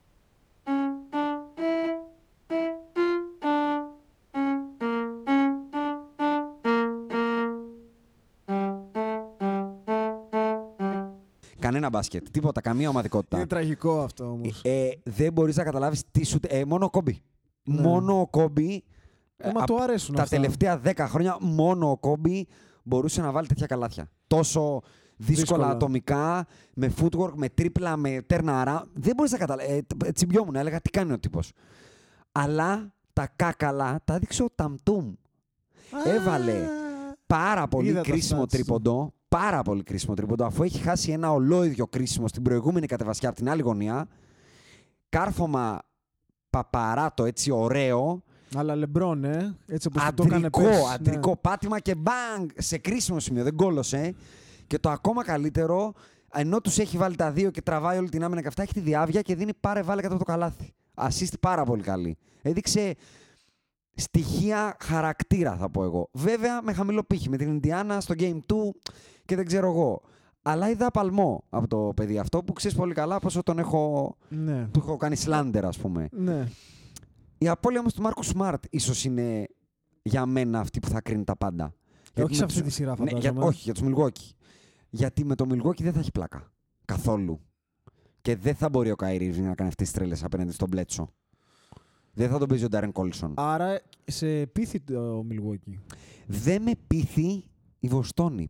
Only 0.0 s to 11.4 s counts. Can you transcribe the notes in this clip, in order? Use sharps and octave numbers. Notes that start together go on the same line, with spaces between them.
C#4
D4
E4
E4
F4
D4
C#4
A#3
C#4
D4
D4
A#3
A#3
G3
A3
G3
A3
A3
G3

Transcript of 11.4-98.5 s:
Κανένα μπάσκετ, τίποτα, καμία ομαδικότητα. Είναι τραγικό αυτό όμως. Ε, δεν μπορείς να καταλάβεις τι σου... Ε, μόνο ο Κόμπι. Ναι. Μόνο ο Κόμπι... Ε, μα απ' του αρέσουν Τα αυτά. τελευταία 10 χρόνια μόνο ο Κόμπι μπορούσε να βάλει τέτοια καλάθια. Τόσο δύσκολα, Δύσκολα. ατομικά, με footwork, με τρίπλα, με τέρνα Δεν μπορείς να καταλάβεις. Ε, τσιμπιόμουν, έλεγα τι κάνει ο τύπος. Αλλά τα κάκαλα τα έδειξε ο Ταμτούμ. Έβαλε πάρα πολύ Είδα τα κρίσιμο stats του. τρίποντο. Πάρα πολύ κρίσιμο τρίποντο. Αφού έχει χάσει ένα ολόιδιο κρίσιμο στην προηγούμενη κατεβασιά από την άλλη γωνία. Κάρφωμα παπαράτο έτσι ωραίο. Αλλά Λεμπρόν, ε. Έτσι όπως του το έκανε Αντρικό, πέρσι, ναι. αντρικό πάτημα και μπανγκ σε κρίσιμο σημείο. Δεν κόλωσε. Και το ακόμα καλύτερο, ενώ τους έχει βάλει τα δύο και τραβάει όλη την άμυνα και αυτά, έχει τη διάβια και δίνει πάρε βάλε κάτω από το καλάθι. Ασίστη πάρα πολύ καλή. Έδειξε στοιχεία χαρακτήρα, θα πω εγώ. Βέβαια με χαμηλό πύχη, με την Ινδιάνα στο Game 2 και δεν ξέρω εγώ. Αλλά είδα παλμό από το παιδί αυτό που ξέρεις πολύ καλά πόσο τον έχω, Ναι. του έχω κάνει σλάντερ, ας πούμε. Ναι. Η απώλεια όμως του Μάρκου Σμαρτ ίσως είναι για μένα αυτή που θα κρίνει τα πάντα. όχι με σε αυτή τους- τη σειρά, Ναι, για- φαντάζομαι. όχι, για τους Μιλγόκι. Γιατί με το Μιλγόκι δεν θα έχει πλάκα. Καθόλου. Και δεν θα μπορεί ο Καϊρή να κάνει αυτές τις τρέλες απέναντι στον Μπλέτσο. Δεν θα τον παίζει ο Ντάρεν Κόλσον. Άρα σε πείθει το Milwaukee. Δεν με πείθει η Βοστόνη.